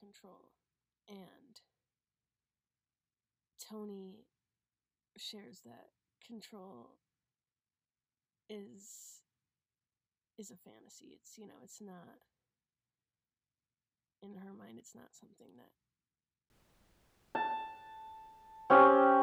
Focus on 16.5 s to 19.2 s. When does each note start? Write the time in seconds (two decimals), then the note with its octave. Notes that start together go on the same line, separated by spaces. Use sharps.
17.35 A5
18.70 C4 C#4 G4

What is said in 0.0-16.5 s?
control, and Toni shares that control is is a fantasy. It's you know, it's not in her mind it's not something that